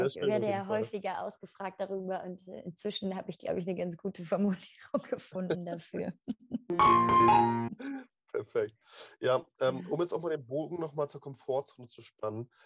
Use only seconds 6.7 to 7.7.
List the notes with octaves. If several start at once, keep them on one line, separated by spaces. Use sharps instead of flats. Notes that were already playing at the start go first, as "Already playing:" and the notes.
Already playing: F3
C#6
A#2 C6
C6
A#2
G#5
A#5